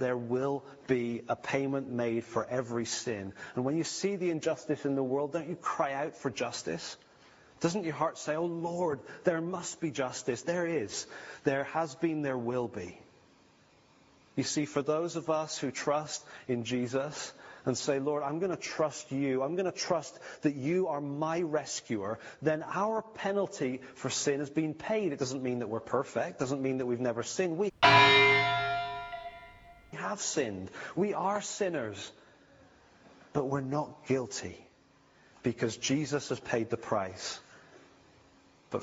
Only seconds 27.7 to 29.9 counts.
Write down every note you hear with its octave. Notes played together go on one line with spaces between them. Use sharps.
F5 B5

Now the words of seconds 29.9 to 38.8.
have sinned. We are sinners. But we're not guilty because Jesus has paid the price. But